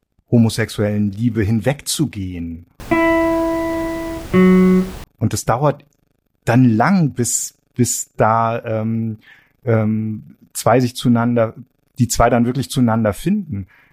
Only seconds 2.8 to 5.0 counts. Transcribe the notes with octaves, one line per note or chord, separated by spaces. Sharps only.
E4
F#3